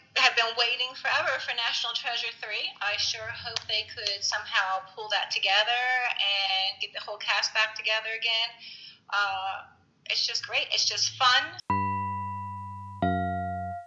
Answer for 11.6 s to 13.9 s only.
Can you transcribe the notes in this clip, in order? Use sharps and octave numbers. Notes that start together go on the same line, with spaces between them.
G2 B5
F#2 F5